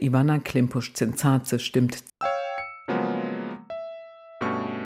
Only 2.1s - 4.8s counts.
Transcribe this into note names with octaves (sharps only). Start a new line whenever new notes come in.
C#5 F5 G5 E6
C#7
C#3 F3 F#3 G#3 A#3 B3
E5
G2 B2 A3 C#4 C#6